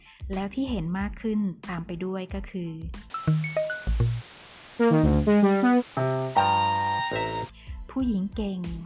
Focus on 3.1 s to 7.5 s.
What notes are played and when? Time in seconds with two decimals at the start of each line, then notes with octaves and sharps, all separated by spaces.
3.14 E6
3.28 D#3
3.44 C#7
3.57 D#5
3.70 F#6
3.87 A1
4.00 A#2
4.79 A#3
4.90 D#3
5.03 D2
5.27 G#3
5.42 G3
5.62 B3
5.97 C3
6.37 G2 F3 G5 A#5
7.12 A1 C4 E5